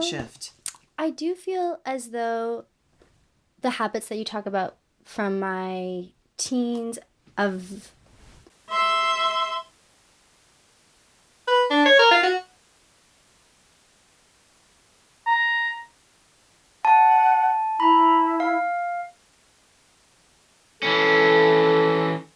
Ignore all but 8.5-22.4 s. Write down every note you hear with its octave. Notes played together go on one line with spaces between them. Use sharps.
E5 C6
B4
D4
C#5
A#4
F4
F#4
A#5
F#5 A5
E4 A#5 B5
F5
E3 C#4 A4